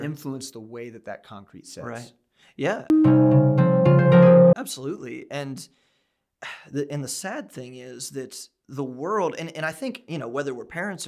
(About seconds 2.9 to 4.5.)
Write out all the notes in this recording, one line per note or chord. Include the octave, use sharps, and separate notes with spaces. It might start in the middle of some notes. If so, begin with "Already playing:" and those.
Already playing: D#4
C3 G3 C#4
C#3
F3 C4
C#3 F4
C5
F3 C4 A#4
G4 G#4